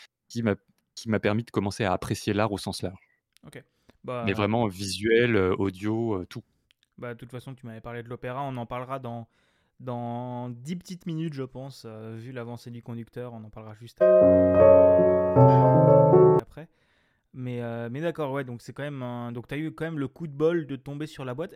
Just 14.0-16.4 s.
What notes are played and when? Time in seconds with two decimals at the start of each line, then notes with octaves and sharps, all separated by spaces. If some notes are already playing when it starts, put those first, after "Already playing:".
Already playing: F#3 C5 D#5
14.21 F#2
14.54 D#5
14.60 F#2 A4 C#5
14.98 F#3
15.36 C3 A4 C#5
15.62 C5 D#5
15.74 D#3
15.87 A4 C#5
16.12 F#3 F#4 A4